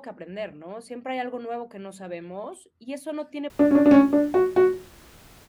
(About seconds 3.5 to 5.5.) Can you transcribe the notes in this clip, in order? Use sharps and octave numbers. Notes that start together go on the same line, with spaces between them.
D4
C#4
D4
D4
C#4
D4
F#4
F#4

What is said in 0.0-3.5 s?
que aprender, ¿no? Siempre hay algo nuevo que no sabemos y eso no tiene